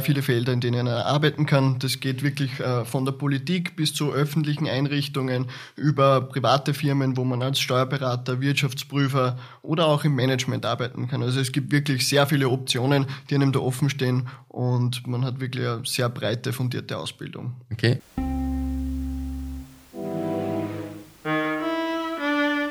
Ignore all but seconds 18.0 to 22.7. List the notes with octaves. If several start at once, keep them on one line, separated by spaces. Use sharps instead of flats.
C#2 C4
G#2 D#3 E3 G3 B3 E4
D#3
E4
D4